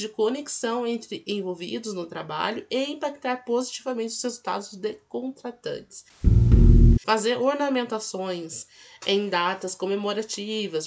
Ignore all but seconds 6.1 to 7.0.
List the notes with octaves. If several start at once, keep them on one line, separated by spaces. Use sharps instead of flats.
A#1 G2
E1 A#2